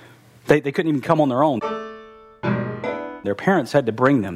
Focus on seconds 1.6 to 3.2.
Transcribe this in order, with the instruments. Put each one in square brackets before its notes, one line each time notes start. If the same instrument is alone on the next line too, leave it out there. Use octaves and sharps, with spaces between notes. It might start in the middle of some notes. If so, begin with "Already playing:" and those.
[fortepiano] A3 A4 D5
[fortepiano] D#2 G#2 F3 [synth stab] B2 G3 G#3
[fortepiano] B3 E4 [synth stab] D4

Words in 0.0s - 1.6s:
They, they couldn't even come on their own.